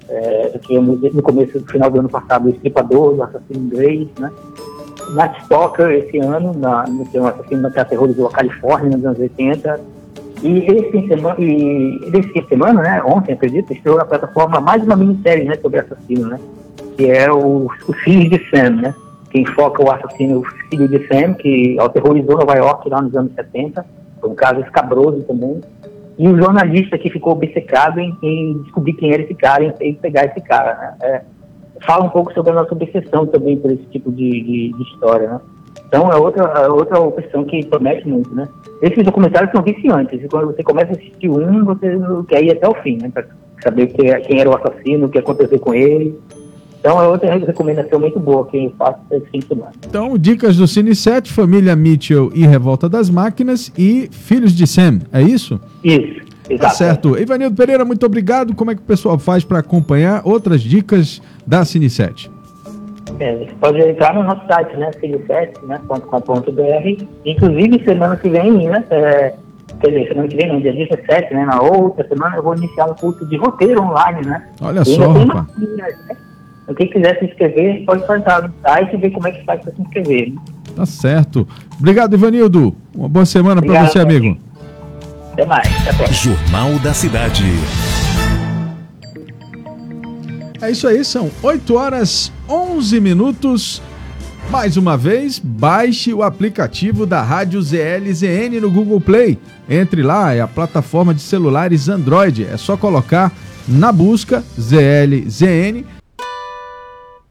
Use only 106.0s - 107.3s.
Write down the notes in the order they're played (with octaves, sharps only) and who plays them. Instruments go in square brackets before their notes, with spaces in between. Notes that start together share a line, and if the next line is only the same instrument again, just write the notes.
[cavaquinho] B4 D5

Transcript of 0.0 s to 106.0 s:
É, tivemos no começo, no final do ano passado, o Estripador, o assassino inglês, né? Nat Stalker, esse ano, na, no um assassino que aterrorizou a Califórnia nos anos 80. E esse fim de semana, e esse fim de semana, né, ontem, acredito, estreou na plataforma mais uma minissérie, né, sobre assassino, né, que é o, o Filho de Sam, né, que enfoca o assassino, o filho de Sam, que aterrorizou Nova York lá nos anos 70, foi um caso escabroso também, e o jornalista que ficou obcecado em, em descobrir quem era esse cara, em, em pegar esse cara, né, é, fala um pouco sobre a nossa obsessão também por esse tipo de, de, de história, né. Então é outra, é outra opção que promete muito, né? Esses documentários são viciantes, e quando você começa a assistir um, você quer ir até o fim, né? Saber que, quem era o assassino, o que aconteceu com ele. Então é outra recomendação muito boa que eu faço esse fim de semana. Então, dicas do Cine 7, Família Mitchell e Revolta das Máquinas e Filhos de Sam, é isso? Isso, exato. Tá certo. Ivanildo Pereira, muito obrigado. Como é que o pessoal faz para acompanhar outras dicas da Cine 7? É, você pode entrar no nosso site, né, cine7.com.br. Inclusive, semana que vem, né, é, quer dizer, semana que vem, não, dia 17, né, na outra semana, eu vou iniciar um curso de roteiro online, né. Olha E só, rapaz. né? Quem quiser se inscrever, pode entrar no site e ver como é que faz para se inscrever. né? Tá certo. Obrigado, Ivanildo. Uma boa semana para você, amigo. Até mais, até. Jornal da Cidade. É isso aí, são 8 horas 11 minutos. Mais uma vez, baixe o aplicativo da Rádio ZLZN no Google Play. Entre lá, é a plataforma de celulares Android. É só colocar na busca ZLZN